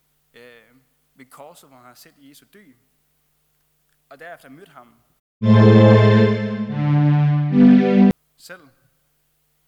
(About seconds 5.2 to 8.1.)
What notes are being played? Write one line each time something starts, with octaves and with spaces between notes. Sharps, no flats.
A2 G#3 A3 C5 C6 A6
D3
G3 B3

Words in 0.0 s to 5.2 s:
øh, ved korset, hvor han har set Jesus dø, og derefter mødt ham